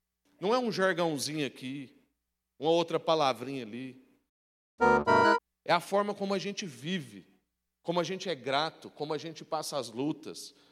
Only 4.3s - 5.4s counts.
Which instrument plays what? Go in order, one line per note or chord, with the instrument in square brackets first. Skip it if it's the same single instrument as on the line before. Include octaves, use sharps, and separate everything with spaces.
[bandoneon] D2 [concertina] B3 A#4
[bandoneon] G2 B2 A3 [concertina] A#4 B5
[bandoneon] G#3 E4 F#6